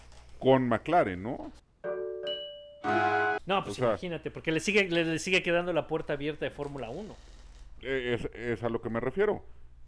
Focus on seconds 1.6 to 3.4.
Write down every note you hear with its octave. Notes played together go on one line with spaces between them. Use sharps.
F#4 A4 D5
D5 F#7
G#2 E4 F4 G#4 F#5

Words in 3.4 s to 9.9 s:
No, pues O sea, imagínate, porque le sigue, le, le sigue quedando la puerta abierta de Fórmula 1. eh, es, es a lo que me refiero.